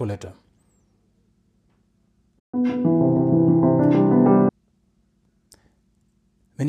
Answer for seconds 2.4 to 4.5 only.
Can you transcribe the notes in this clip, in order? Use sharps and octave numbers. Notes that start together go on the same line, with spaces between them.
B3
B3
E3
C3
C3
E3
E3
C3
D4
G3
B3
G3